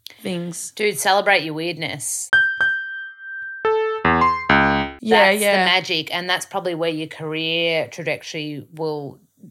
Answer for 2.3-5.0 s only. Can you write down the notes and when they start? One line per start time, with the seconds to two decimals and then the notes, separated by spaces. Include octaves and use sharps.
2.33 G6
2.61 G6
3.65 A4
4.05 E2
4.21 C6
4.49 C#2